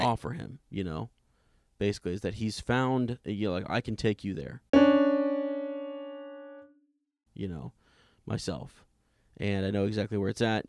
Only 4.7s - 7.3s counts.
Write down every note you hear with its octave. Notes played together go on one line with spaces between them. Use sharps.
C#4 D4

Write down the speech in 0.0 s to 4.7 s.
offer him. You know, basically is that he's found. You know, like I can take you there.